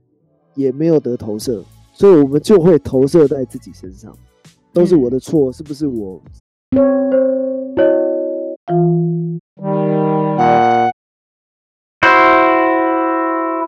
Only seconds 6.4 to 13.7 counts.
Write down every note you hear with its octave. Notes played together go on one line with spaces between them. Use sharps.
C4 C#5
C5
E4 F#4 C#5 D#5
E3 F4 F5
D#3 G3
A#2 F#5
E4 F#4 C5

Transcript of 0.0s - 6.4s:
也没有得投射，所以我们就会投射在自己身上，都是我的错，是不是我